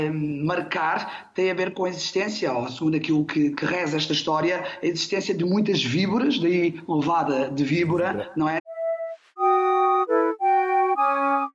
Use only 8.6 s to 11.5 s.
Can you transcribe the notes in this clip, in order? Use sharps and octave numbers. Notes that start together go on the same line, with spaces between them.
E5
F#4 G5 D#6
E4 A4 B4
F#4 G5
C#4 G#5 D6 D#6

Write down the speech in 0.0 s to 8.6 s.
marcar tem a ver com a existência, ou segundo aquilo que, que reza esta história, a existência de muitas víboras, daí levada de víbora, não é?